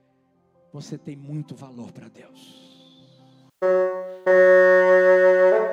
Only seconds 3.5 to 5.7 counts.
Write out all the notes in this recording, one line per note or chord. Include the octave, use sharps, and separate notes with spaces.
F#3
F#3
A3